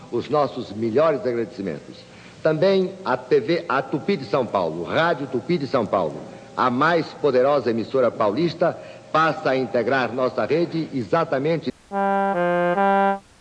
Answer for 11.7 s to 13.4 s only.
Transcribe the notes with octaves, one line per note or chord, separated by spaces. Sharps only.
G3
F3
G3